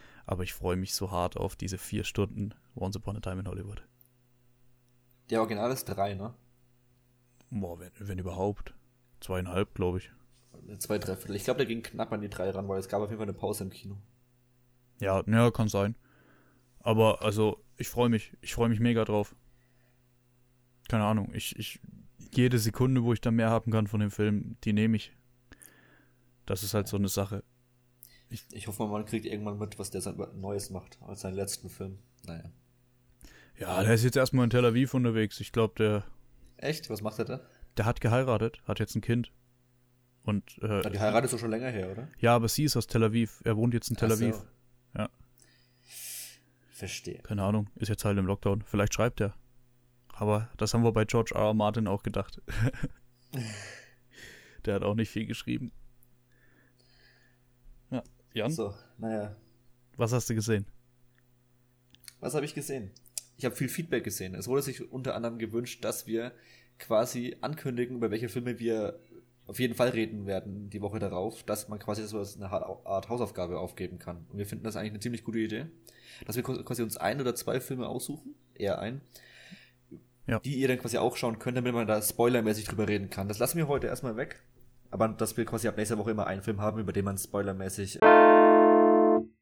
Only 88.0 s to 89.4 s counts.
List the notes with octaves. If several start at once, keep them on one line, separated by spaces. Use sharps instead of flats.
A3 D#4 F4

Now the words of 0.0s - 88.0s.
Aber ich freue mich so hart auf diese vier Stunden Once Upon a Time in Hollywood. Der Original ist drei, ne? Boah, wenn, wenn überhaupt. Zweieinhalb, glaube ich. Zwei, dreiviertel. Ich glaube, der ging knapp an die drei ran, weil es gab auf jeden Fall eine Pause im Kino. Ja, ja, kann sein. Aber also, ich freue mich. Ich freue mich mega drauf. Keine Ahnung. Ich, ich, jede Sekunde, wo ich da mehr haben kann von dem Film, die nehme ich. Das ist halt so eine Sache. Ich, ich hoffe, man kriegt irgendwann mit, was der Neues macht, als seinen letzten Film. Naja. Ja, der ist jetzt erstmal in Tel Aviv unterwegs. Ich glaube, der. Echt? Was macht er da? Der hat geheiratet, hat jetzt ein Kind. Und, äh, ja, die Heirat ist doch schon länger her, oder? Ja, aber sie ist aus Tel Aviv. Er wohnt jetzt in Tel Aviv. So. Ja. Verstehe. Keine Ahnung, ist jetzt halt im Lockdown. Vielleicht schreibt er. Aber das haben wir bei George R. R. Martin auch gedacht. der hat auch nicht viel geschrieben. Jan? So, naja. Was hast du gesehen? Was habe ich gesehen? Ich habe viel Feedback gesehen. Es wurde sich unter anderem gewünscht, dass wir quasi ankündigen, über welche Filme wir auf jeden Fall reden werden die Woche darauf, dass man quasi so eine Art Hausaufgabe aufgeben kann. Und wir finden das eigentlich eine ziemlich gute Idee, dass wir quasi uns ein oder zwei Filme aussuchen, eher ein, ja. die ihr dann quasi auch schauen könnt, damit man da spoilermäßig drüber reden kann. Das lassen wir heute erstmal weg. Aber dass wir quasi ab nächster Woche immer einen Film haben, über den man spoilermäßig